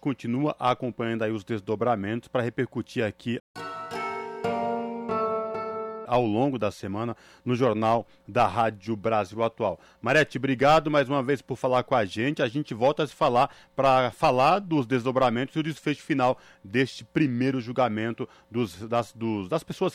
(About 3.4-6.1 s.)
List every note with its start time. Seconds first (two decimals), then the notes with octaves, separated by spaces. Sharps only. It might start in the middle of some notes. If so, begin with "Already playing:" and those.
3.56 F#4 A#4 E5
3.91 A#3 G4 A4
4.44 G3 A#3
5.09 A3 A4
5.54 A4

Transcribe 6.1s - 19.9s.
ao longo da semana no Jornal da Rádio Brasil Atual. Marete, obrigado mais uma vez por falar com a gente. A gente volta a se falar para falar dos desdobramentos e o desfecho final deste primeiro julgamento dos, das, dos, das pessoas